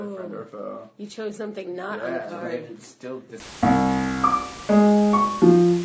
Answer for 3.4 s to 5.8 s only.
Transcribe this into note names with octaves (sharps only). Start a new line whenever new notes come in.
C2
D6
G#3
C#6
F3